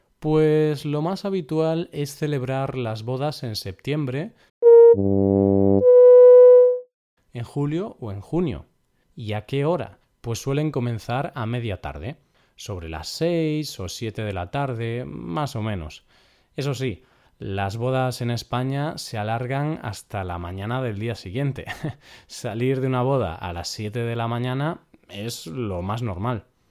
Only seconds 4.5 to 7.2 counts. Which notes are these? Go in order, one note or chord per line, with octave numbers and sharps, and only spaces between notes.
A#4
G2
B4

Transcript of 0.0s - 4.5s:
Pues lo más habitual es celebrar las bodas en septiembre,